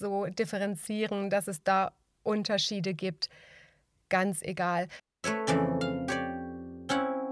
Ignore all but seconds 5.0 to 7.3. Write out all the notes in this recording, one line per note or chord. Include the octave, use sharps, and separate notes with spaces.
A3 B4 C#5 E5
F2 C#3 E3 D5
F5
G4 C#5 D5
C4 C#4 E4 F#5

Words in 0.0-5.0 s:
so differenzieren, dass es da Unterschiede gibt, ganz egal.